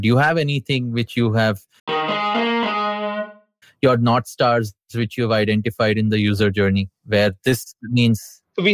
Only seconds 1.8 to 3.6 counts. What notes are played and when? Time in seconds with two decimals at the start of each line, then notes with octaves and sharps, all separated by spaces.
1.89 D#3
2.08 G#3
2.35 A#3
2.63 G#3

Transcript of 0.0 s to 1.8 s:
Do you have anything which you have